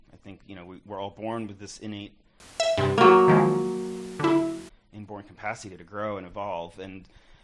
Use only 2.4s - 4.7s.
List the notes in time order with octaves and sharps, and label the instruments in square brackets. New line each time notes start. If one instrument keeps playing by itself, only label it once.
[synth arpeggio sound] E5
G2 C3
[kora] F#3 A#3
[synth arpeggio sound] D#3 F3 G#3
D3 E4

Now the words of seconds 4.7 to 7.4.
inborn capacity to grow and evolve, and